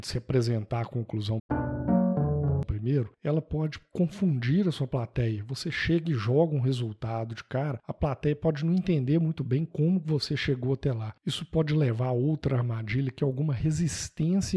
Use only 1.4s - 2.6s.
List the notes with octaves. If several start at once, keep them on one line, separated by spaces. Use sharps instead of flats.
F1 C#2 B2 D4
F#3 A#3
E1 D3
F2 C#3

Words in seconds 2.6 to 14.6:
primeiro, ela pode confundir a sua plateia. Você chega e joga um resultado de cara, a plateia pode não entender muito bem como você chegou até lá. Isso pode levar a outra armadilha, que é alguma resistência